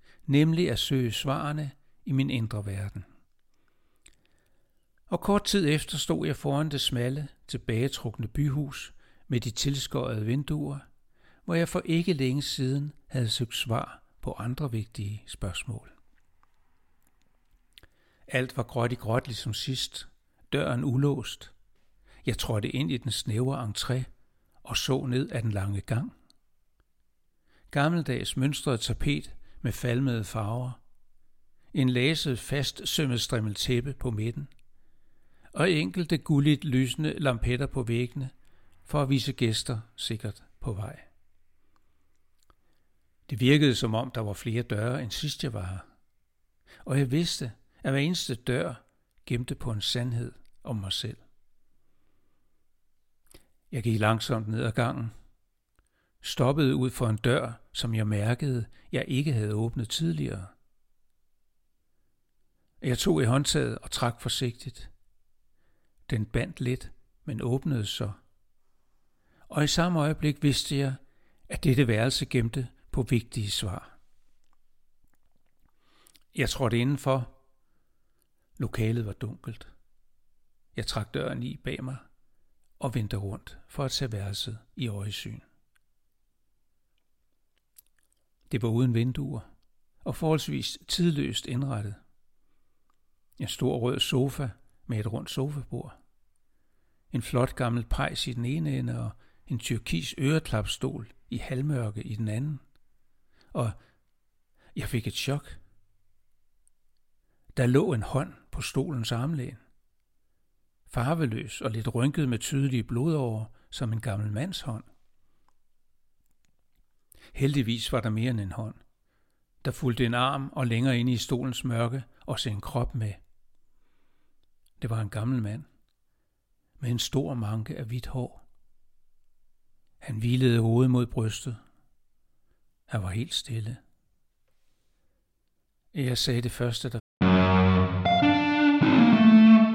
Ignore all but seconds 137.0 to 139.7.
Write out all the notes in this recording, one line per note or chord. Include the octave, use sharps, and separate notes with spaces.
F#2
F5
D4
C4 D#4
A#3
A3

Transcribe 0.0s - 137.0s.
nemlig at søge svarene i min indre verden. Og kort tid efter stod jeg foran det smalle, tilbagetrukne byhus med de tilskårede vinduer, hvor jeg for ikke længe siden havde søgt svar på andre vigtige spørgsmål. Alt var gråt i gråt ligesom sidst, døren ulåst. Jeg trådte ind i den snævre entré og så ned ad den lange gang. Gammeldags mønstret tapet med falmede farver. En læset fast sømmet strimmel tæppe på midten. Og enkelte gulligt lysende lampetter på væggene for at vise gæster sikkert på vej. Det virkede som om, der var flere døre, end sidst jeg var her. Og jeg vidste, at hver eneste dør gemte på en sandhed om mig selv. Jeg gik langsomt ned ad gangen. stoppede ud for en dør, som jeg mærkede, jeg ikke havde åbnet tidligere. Jeg tog i håndtaget og trak forsigtigt. Den bandt lidt, men åbnede så. Og i samme øjeblik vidste jeg, at dette værelse gemte på vigtige svar. Jeg trådte indenfor. Lokalet var dunkelt. Jeg trak døren i bag mig og vendte rundt for at tage værelset i øjesyn. Det var uden vinduer og forholdsvis tidløst indrettet. En stor rød sofa med et rundt sofabord. En flot gammel pejs i den ene ende og en tyrkis øreklapstol i halvmørke i den anden. Og jeg fik et chok. Der lå en hånd på stolens armlæn. Farveløs og lidt rynket med tydelige blodårer som en gammel mands hånd. Heldigvis var der mere end en hånd. Der fulgte en arm og længere ind i stolens mørke og en krop med. Det var en gammel mand med en stor manke af hvidt hår. Han hvilede hovedet mod brystet. Han var helt stille. Jeg sagde det første, der